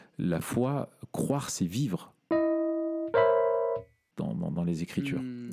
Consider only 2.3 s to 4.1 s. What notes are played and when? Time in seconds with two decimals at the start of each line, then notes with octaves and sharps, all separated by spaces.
2.31 E4 D#5
3.14 A#4 C5 C#5 E5 B5